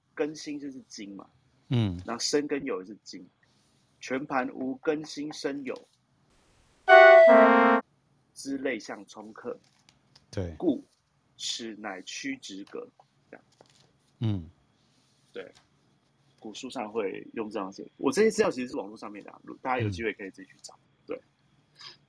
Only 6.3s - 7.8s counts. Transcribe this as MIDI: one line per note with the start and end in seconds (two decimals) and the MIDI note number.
6.89 7.17 66
6.89 7.17 67
6.89 7.44 76
6.89 7.17 78
7.29 7.76 57
7.29 7.76 58
7.29 7.76 60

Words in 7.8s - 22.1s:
之类相冲克，对，故此乃屈直格，这样，嗯，对，古书上会用这样写，我这些资料其实是网络上面的，大家有机会可以自己去找，对，